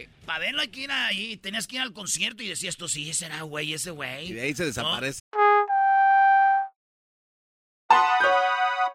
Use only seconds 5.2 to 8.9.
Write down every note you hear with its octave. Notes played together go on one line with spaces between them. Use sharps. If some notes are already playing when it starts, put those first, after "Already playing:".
G#4
G5
F#5 A5 B5 C6 D#6
C#5 G6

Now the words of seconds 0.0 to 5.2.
Sí. Para verlo hay que ir ahí, tenías que ir al concierto y decías tú, sí, ese era güey, ese güey. Y de ahí se desaparece.